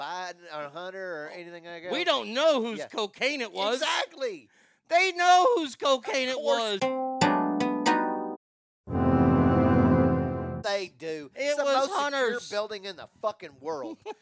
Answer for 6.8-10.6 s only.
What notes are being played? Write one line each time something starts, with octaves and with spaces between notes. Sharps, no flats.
C4
F#3 G#3 A3 B3 D4
B3
G3 B3 D#4 F#4
F1 G#2 E3 B3 C4